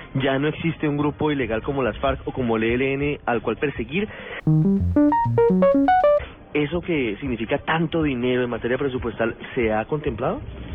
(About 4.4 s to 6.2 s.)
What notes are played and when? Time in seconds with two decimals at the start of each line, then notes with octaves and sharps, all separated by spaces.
4.47 D#3
4.65 G3
4.80 F2
4.96 D4
5.12 A#5
5.25 A#2
5.38 A#4
5.50 F#3
5.62 C#5
5.74 C#4
5.88 F#5
6.04 D5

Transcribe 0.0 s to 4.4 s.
ya no existe un grupo ilegal como las FARC o como el ELN al cual perseguir?